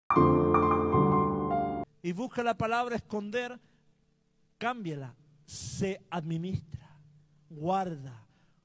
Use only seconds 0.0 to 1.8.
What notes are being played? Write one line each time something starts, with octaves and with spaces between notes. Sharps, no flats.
D6
F2 D3 F3 A3 C4 C6
D6
C6
D6
D2 D3 G3 C6
C6
F5